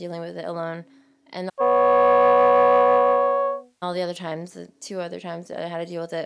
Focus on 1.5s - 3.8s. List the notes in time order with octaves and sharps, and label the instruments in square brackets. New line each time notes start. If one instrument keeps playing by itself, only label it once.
[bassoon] B3 [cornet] C#5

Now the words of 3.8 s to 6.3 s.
all the other times, the two other times that I had to deal with it